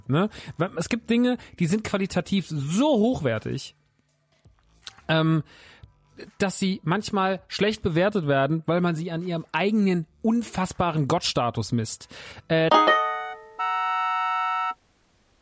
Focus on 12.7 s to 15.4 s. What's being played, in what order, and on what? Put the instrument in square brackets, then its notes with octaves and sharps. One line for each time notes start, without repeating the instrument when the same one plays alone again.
[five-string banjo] D#4 G#4 [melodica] F#5
[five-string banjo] A4 D#5
[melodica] F#5 A#5 E6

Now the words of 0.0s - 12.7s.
Ne? Es gibt Dinge, die sind qualitativ so hochwertig, ähm, dass sie manchmal schlecht bewertet werden, weil man sie an ihrem eigenen unfassbaren Gottstatus misst. Äh,